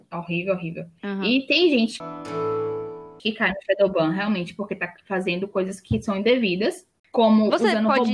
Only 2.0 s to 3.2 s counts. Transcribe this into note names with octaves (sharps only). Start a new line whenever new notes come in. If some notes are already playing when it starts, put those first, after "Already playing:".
Already playing: E3 B3 D4
A2 E3 C#4 E4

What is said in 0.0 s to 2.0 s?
é horrível, horrível. Uhum. E tem gente